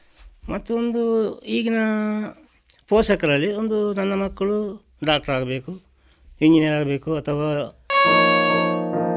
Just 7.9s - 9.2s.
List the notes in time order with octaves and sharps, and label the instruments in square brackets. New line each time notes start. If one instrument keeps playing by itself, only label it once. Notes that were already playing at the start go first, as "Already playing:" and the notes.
Already playing: [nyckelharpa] C#5
[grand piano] F3 A#3 D#4
F3 A#3 D#4
F3 A#3 D#4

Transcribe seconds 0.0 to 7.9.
ಮತ್ತೊಂದು ಈಗಿನ ಪೋಷಕರಲ್ಲಿ ಒಂದು ನನ್ನ ಮಕ್ಕಳು ಡಾಕ್ಟರ್ ಆಗಬೇಕು ಇಂಜಿನಿಯರ್ ಆಗಬೇಕು ಅಥವಾ